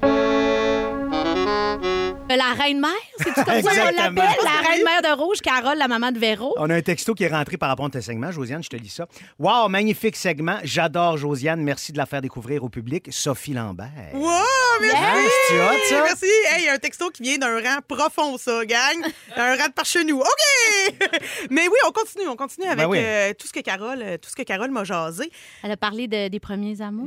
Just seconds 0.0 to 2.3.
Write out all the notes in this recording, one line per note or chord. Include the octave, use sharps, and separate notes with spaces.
A3 C#4
D#3
E3
F#3
G#3
F#3